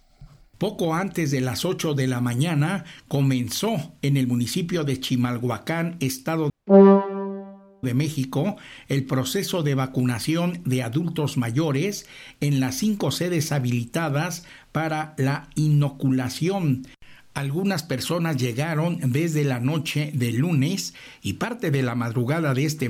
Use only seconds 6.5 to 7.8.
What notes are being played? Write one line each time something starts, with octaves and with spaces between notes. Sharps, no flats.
G3